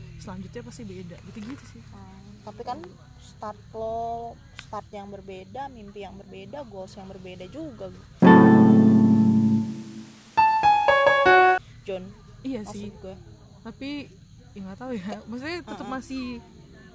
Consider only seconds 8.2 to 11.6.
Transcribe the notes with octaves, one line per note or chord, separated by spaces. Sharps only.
C#2 A2 F#3 C4 A4
A5
G#5
C#5
C#5
F#4